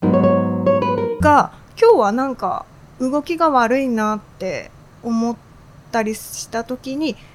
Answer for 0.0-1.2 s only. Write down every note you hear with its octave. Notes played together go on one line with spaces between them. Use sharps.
G#2 F#3 B3 D#4 A#4
C#5
C#5
C#5
B4
A#4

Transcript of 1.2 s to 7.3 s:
が今日はなんか動きが悪いなって思ったりした時に